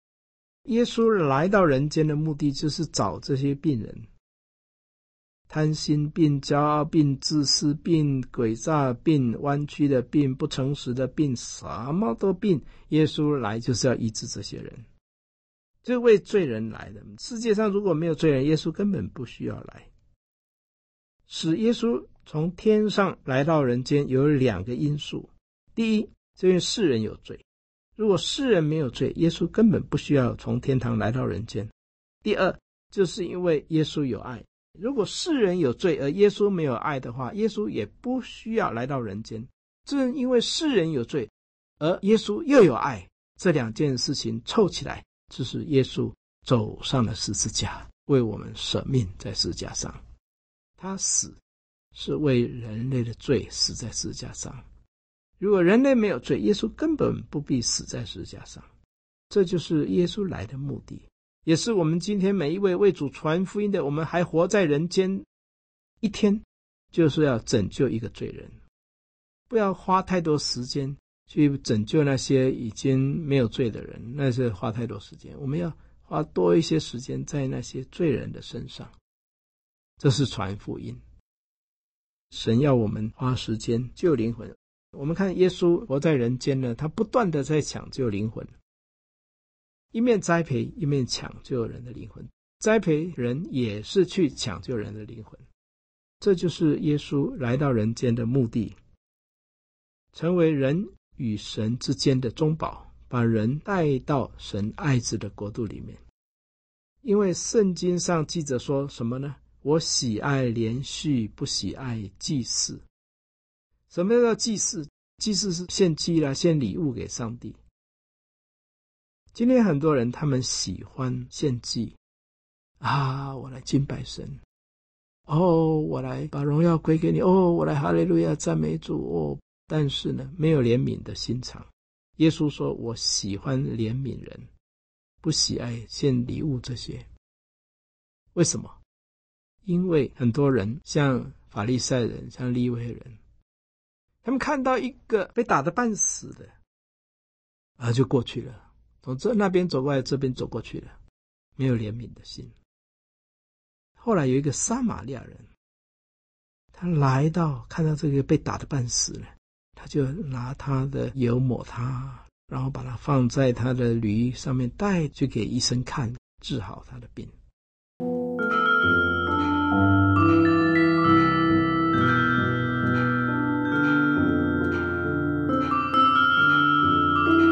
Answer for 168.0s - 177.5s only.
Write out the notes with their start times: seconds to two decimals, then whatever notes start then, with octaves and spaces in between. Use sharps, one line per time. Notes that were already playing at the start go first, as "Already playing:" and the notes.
Already playing: F3 B3
168.38 A3 F6
168.51 E6
168.66 F6
168.83 F2 F6
169.27 D4 E6
169.71 G2
170.16 E3 D6
170.45 A6
170.60 E3
170.75 B6
170.98 D6
171.04 C2 E6
171.49 C2
171.93 B2 G6
172.01 F6
172.09 G6
172.38 B2
172.83 B2
173.27 D4
173.65 G6
173.72 D3 F6
174.16 F2
174.60 F4
175.04 D3
175.49 C4 E6
175.71 D6
175.93 C4 E6
176.16 F6
176.37 D3 F6
176.83 F2
177.16 D6
177.26 E4 E6